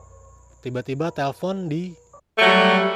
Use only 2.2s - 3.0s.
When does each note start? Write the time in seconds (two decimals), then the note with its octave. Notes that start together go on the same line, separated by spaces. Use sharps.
2.37 A3
2.42 F#3
2.47 G3